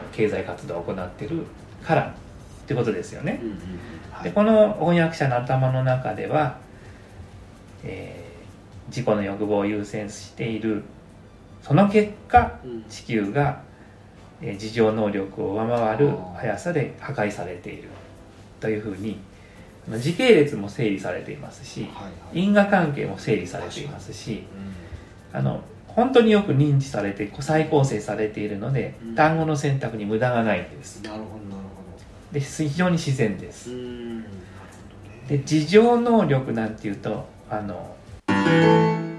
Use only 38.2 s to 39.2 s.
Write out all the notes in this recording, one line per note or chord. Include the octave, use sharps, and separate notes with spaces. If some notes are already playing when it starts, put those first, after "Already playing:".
G2
E3
A3